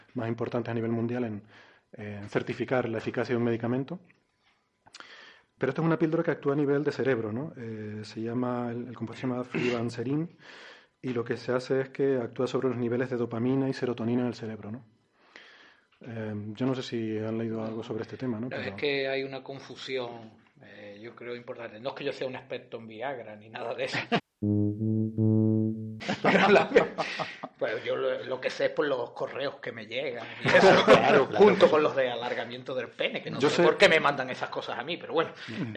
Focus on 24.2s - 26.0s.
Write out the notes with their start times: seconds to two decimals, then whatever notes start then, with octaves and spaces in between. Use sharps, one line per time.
24.42 G#2
24.79 A2
25.18 A2